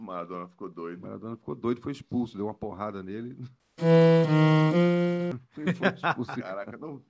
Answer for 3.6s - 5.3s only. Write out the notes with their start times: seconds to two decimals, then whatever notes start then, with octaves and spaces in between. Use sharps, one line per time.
3.81 E3
4.28 D#3
4.75 F3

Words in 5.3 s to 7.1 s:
foi expulso. Caraca, não.